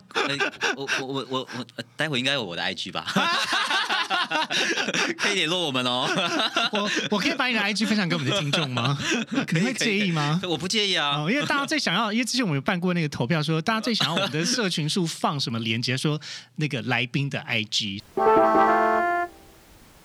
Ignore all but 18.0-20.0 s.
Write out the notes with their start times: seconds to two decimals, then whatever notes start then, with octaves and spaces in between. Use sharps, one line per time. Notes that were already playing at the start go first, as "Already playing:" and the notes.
18.17 A3 G4
18.26 A4
18.36 E4 G4
18.42 A3
18.55 E4 G4
18.67 F4